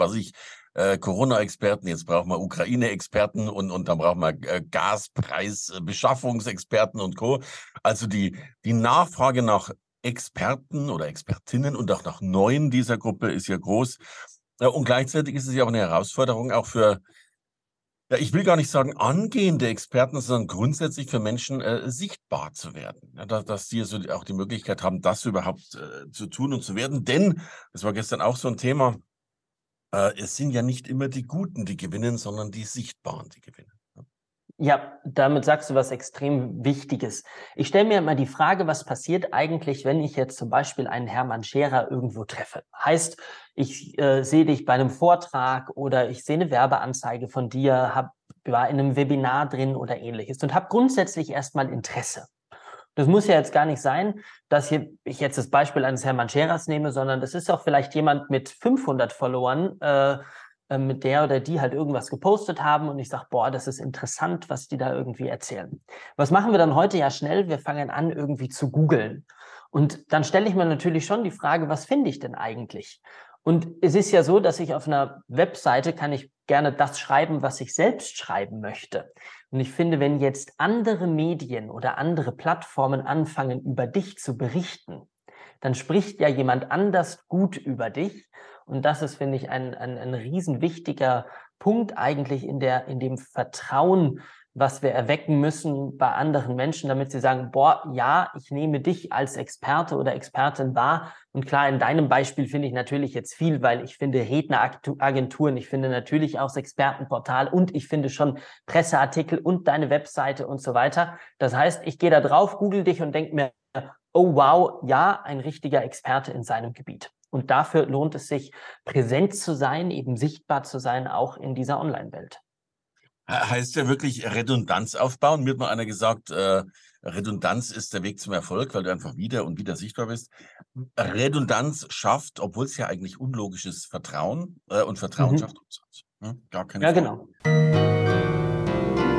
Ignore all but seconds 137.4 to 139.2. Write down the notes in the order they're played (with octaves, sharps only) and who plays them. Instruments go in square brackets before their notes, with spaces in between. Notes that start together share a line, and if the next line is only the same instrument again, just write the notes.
[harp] D#3 A#3 B6
G#2 D#4 F#4 F#5
A#1 F#4 D6 G6
C2
B3 D4 F4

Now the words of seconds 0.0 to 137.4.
was ich, äh, Corona-Experten, jetzt brauchen wir Ukraine-Experten und, und dann brauchen wir äh, Gaspreis-Beschaffungsexperten und Co. Also die, die Nachfrage nach Experten oder Expertinnen und auch nach neuen dieser Gruppe ist ja groß. Und gleichzeitig ist es ja auch eine Herausforderung auch für, ja, ich will gar nicht sagen angehende Experten, sondern grundsätzlich für Menschen äh, sichtbar zu werden. Ja, dass, dass sie so auch die Möglichkeit haben, das überhaupt äh, zu tun und zu werden. Denn, das war gestern auch so ein Thema, äh, es sind ja nicht immer die Guten, die gewinnen, sondern die Sichtbaren, die gewinnen. Ja, damit sagst du was extrem Wichtiges. Ich stelle mir mal die Frage, was passiert eigentlich, wenn ich jetzt zum Beispiel einen Hermann Scherer irgendwo treffe? Heißt, ich äh, sehe dich bei einem Vortrag oder ich sehe eine Werbeanzeige von dir, hab, war in einem Webinar drin oder ähnliches und habe grundsätzlich erstmal Interesse. Das muss ja jetzt gar nicht sein, dass ich jetzt das Beispiel eines Hermann Scherers nehme, sondern das ist auch vielleicht jemand mit 500 Followern, äh, mit der oder die halt irgendwas gepostet haben und ich sage, boah, das ist interessant, was die da irgendwie erzählen. Was machen wir dann heute ja schnell? Wir fangen an, irgendwie zu googeln. Und dann stelle ich mir natürlich schon die Frage, was finde ich denn eigentlich? Und es ist ja so, dass ich auf einer Webseite kann ich gerne das schreiben, was ich selbst schreiben möchte. Und ich finde, wenn jetzt andere Medien oder andere Plattformen anfangen, über dich zu berichten, dann spricht ja jemand anders gut über dich. Und das ist, finde ich, ein, ein, ein riesen wichtiger Punkt eigentlich in der, in dem Vertrauen, was wir erwecken müssen bei anderen Menschen, damit sie sagen, boah, ja, ich nehme dich als Experte oder Expertin wahr. Und klar, in deinem Beispiel finde ich natürlich jetzt viel, weil ich finde Redneragenturen, ich finde natürlich auch das Expertenportal und ich finde schon Presseartikel und deine Webseite und so weiter. Das heißt, ich gehe da drauf, google dich und denke mir, oh wow, ja, ein richtiger Experte in seinem Gebiet. Und dafür lohnt es sich, präsent zu sein, eben sichtbar zu sein, auch in dieser Online-Welt. Heißt ja wirklich Redundanz aufbauen. Mir hat mal einer gesagt, äh, Redundanz ist der Weg zum Erfolg, weil du einfach wieder und wieder sichtbar bist. Redundanz schafft, obwohl es ja eigentlich unlogisch ist, Vertrauen äh, und Vertrauen mhm. schafft Umsatz. Hm? Gar keine ja, Frage. genau.